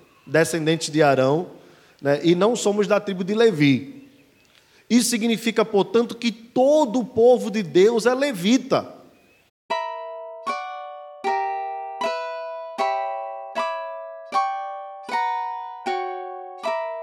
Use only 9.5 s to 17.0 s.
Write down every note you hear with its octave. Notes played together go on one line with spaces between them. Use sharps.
A#4 E5 B5
D5 F#5 C#6
G4 A#4 E5
B4 E5 B5
G4 C#5 E5 B5
C#5 E5 B5 D6
D5 G5 C#6
B4 F#5 A#5
F#4 C#5 G5
A#4 E5 B5 D6